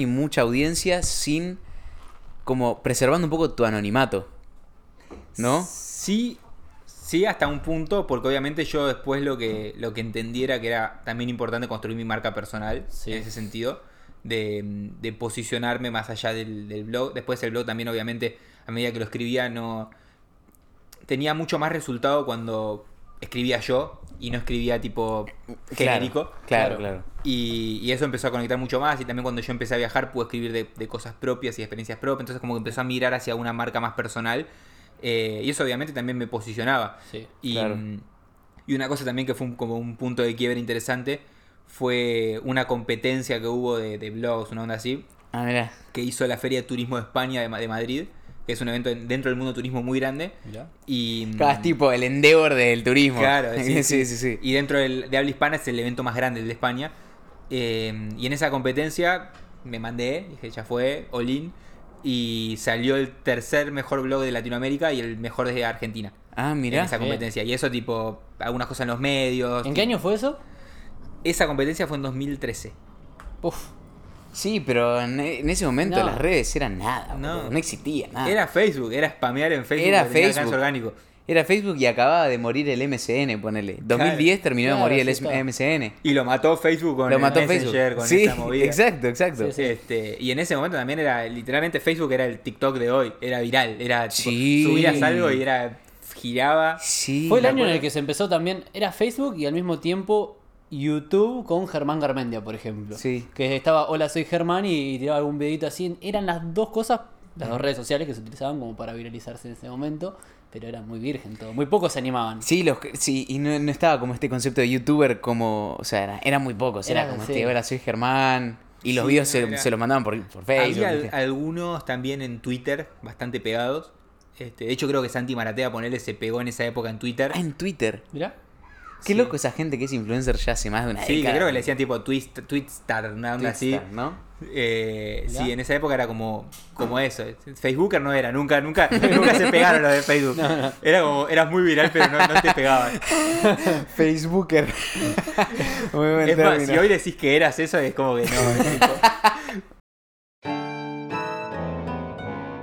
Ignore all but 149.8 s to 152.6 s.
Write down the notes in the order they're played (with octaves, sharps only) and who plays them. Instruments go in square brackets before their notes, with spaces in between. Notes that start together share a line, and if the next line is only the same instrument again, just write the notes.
[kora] D3 A3 F5 [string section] G5
[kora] E3 A3 B4 [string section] D#5 E6
[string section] E2 C3 [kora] C#4 D#5
[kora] B3
[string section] G#1 C#2 [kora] F#5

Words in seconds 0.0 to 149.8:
y mucha audiencia sin como preservando un poco tu anonimato. ¿No? Sí, sí, hasta un punto, porque obviamente yo después lo que, lo que entendiera que era también importante construir mi marca personal, Sí. en ese sentido, de, de posicionarme más allá del, del blog. Después el blog también, obviamente, a medida que lo escribía, no tenía mucho más resultado cuando escribía yo y no escribía tipo genérico. Claro, claro. Claro. Y, y eso empezó a conectar mucho más. Y también cuando yo empecé a viajar pude escribir de, de cosas propias y experiencias propias. Entonces como que empezó a mirar hacia una marca más personal. Eh, y eso obviamente también me posicionaba. Sí. Y, Claro. y una cosa también que fue un- como un punto de quiebre interesante fue una competencia que hubo de, de blogs, una onda así, Ah, que hizo la Feria de Turismo de España de, de Madrid, es un evento en- dentro del mundo turismo muy grande. Mirá. Y, mm, Claro, es tipo el endeavor del turismo. Claro, sí, sí, sí, sí. Y dentro del, de habla hispana es el evento más grande, el de España. Eh, y en esa competencia me mandé, dije, ya fue, Olin. Y salió el tercer mejor blog de Latinoamérica y el mejor de Argentina. Ah, en mirá. esa Bien. competencia. Y eso, tipo, algunas cosas en los medios. ¿En qué año fue eso? Esa competencia fue en 2013. Uf. Sí, pero en, en ese momento No. las redes eran nada. No. Existía nada. Era Facebook, era spamear en Facebook. Era Facebook. orgánico. Era Facebook y acababa de morir el MSN, ponele. 2010 terminó Claro, de morir el sí. MSN. Y lo mató Facebook con Lo el mató Messenger, Facebook. con Sí, esa movida. exacto, exacto. Sí, sí. Este, y en ese momento también era, literalmente Facebook era el TikTok de hoy, era viral, era tipo, subías algo y era, giraba. Sí. Fue el año en el que se empezó también. Era Facebook y al mismo tiempo YouTube con Germán Garmendia, por ejemplo. Sí. Que estaba, hola, soy Germán y, y tiraba algún videito así. Eran las dos cosas, las dos redes sociales que se utilizaban como para viralizarse en ese momento. Pero era muy virgen todo. Muy pocos se animaban. Sí, los, que- sí y no, no estaba como este concepto de youtuber como, o sea, era, eran muy pocos, era, Era, como sí. este, hola, soy Germán, y los Sí, videos no, se, era- se los mandaban por, por Facebook. Había algunos también en Twitter, bastante pegados. Este, de hecho creo que Santi Maratea, ponele, se pegó en esa época en Twitter. Ah, en Twitter. Mirá. Qué Sí. loco esa gente que es influencer ya hace más de una Sí, década. creo que le decían tipo twist, Twitstar, una onda así. Twitstar, ¿no? Eh, sí, en esa época era como, como eso. Facebooker no era, nunca, nunca, nunca se pegaron los de Facebook. Era como, eras muy viral, pero no, no te pegaban. Facebooker. Muy buen Es más, si hoy decís que eras eso, es como que no. es tipo,